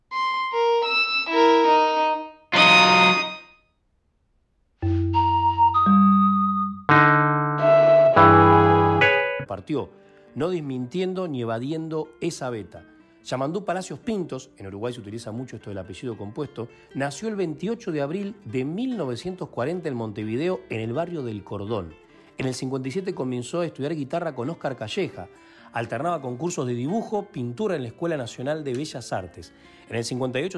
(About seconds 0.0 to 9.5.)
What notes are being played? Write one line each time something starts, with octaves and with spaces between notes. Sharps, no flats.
C6
A#4
E6
E4 A#4
D#4
F#3 D#4 F4 D#6
F#2
A#5
D#6
G3
D3 D#4
E5
G2 E3 G#4
B4 C#5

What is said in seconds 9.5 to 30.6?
partió, no desmintiendo ni evadiendo esa beta. Yamandú Palacios Pintos, en Uruguay se utiliza mucho esto del apellido compuesto, nació el 28 de abril de 1940 en Montevideo, en el barrio del Cordón. En el 57 comenzó a estudiar guitarra con Óscar Calleja. Alternaba con cursos de dibujo, pintura en la Escuela Nacional de Bellas Artes. En el 58